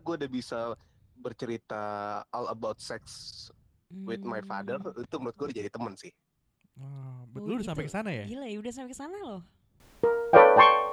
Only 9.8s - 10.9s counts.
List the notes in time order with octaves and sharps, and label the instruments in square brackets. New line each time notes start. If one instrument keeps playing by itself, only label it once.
[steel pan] A#4
A4 B4 C#5 D5 F5 G5
D5 G5 A5 C6 C#6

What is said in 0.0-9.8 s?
gue udah bisa bercerita all about sex with my father, itu menurut gue udah jadi temen sih. Oh, bet- Oh, lu udah sampai gitu. ke sana ya? Gila ya udah sampai ke sana loh.